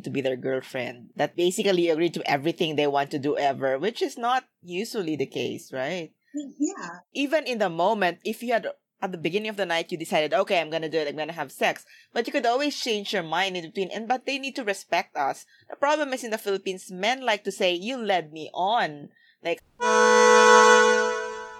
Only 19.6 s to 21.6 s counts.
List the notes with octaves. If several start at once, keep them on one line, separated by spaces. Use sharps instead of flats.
A3 B4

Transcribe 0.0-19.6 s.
to be their girlfriend, that basically you agreed to everything they want to do ever, which is not usually the case, right? Yeah. Even in the moment, if you had at the beginning of the night you decided, okay, I'm gonna do it, I'm gonna have sex. But you could always change your mind in between, and but they need to respect us. The problem is in the Philippines, men like to say, you led me on. Like,